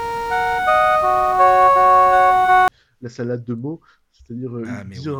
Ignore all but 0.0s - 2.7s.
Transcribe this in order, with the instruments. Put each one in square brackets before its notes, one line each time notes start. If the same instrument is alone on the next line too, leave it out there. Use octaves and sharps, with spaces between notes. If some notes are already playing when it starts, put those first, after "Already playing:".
Already playing: [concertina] A#4
F#5
D#5
F#4
C#5
F#4
F#5
F#4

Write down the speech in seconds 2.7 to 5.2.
la salade de mots, c'est-à-dire Ah, dire oui.